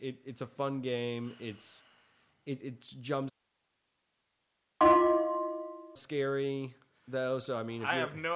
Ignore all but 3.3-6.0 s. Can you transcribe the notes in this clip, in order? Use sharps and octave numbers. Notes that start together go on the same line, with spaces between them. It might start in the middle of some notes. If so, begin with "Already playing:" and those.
E4 F4 D#5 F5 C6 D6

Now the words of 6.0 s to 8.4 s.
scary though. So I mean, if I have no